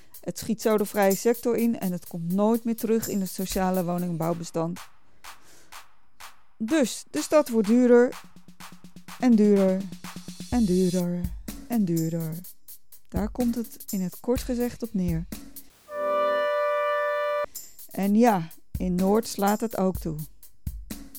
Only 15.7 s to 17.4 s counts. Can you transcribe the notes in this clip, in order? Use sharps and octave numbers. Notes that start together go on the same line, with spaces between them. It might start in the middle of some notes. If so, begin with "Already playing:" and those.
A2 G3 C4 B4 D5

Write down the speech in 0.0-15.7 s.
Het schiet zo de vrije sector in en het komt nooit meer terug in het sociale woningbouwbestand. Dus de stad wordt duurder en duurder en duurder en duurder. Daar komt het in het kort gezegd op neer.